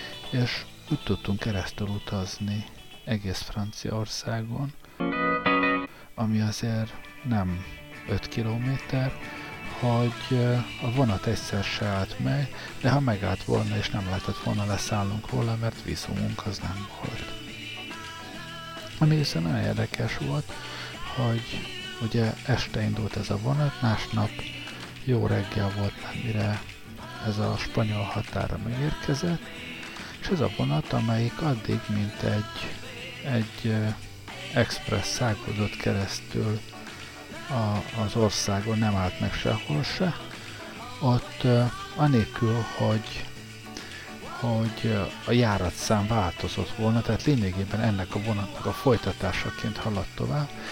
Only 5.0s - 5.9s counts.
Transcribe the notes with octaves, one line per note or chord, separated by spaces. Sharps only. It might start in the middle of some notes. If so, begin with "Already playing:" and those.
Already playing: F3 A#3 C#4
B4 D#5
F#3 C#4 B4 D#5
B4 D#5